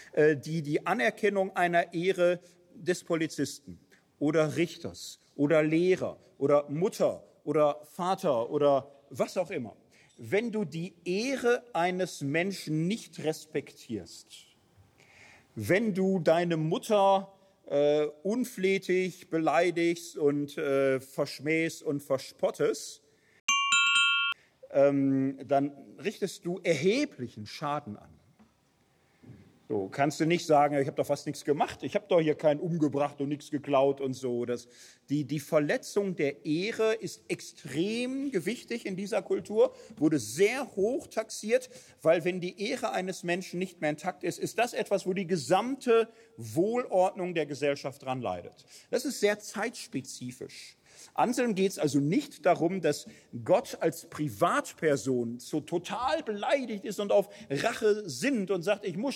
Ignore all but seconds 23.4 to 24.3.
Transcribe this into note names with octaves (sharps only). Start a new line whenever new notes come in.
C#6 D7 F7
F6 E7 G7
F7
F6 E7 G7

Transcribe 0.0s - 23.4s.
äh, die, die Anerkennung einer Ehre des Polizisten, oder Richters oder Lehrer oder Mutter oder Vater oder was auch immer. Wenn du die Ehre eines Menschen nicht respektierst, wenn du deine Mutter äh, unflätig beleidigst und äh, verschmähst und verspottest,